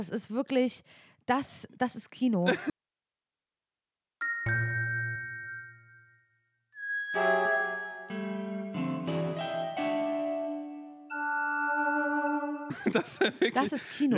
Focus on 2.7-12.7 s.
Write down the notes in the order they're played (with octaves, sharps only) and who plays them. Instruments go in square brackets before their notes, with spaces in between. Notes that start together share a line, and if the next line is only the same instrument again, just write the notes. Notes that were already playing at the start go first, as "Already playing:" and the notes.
[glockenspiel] F6 A#6
[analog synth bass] A#2 [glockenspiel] G6 C#7
[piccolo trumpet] G#6
[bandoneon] F#3 G4 G#4 [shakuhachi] E5
[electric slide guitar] G3 A3
D3 F3 A3 C4
E3 E4 F#4 G#4 D5
D#5 E5 G5
D4 D5 E5 F#5
[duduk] D4 [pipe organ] A5 F6 F#6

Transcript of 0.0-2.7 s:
Das ist wirklich, das, das ist Kino.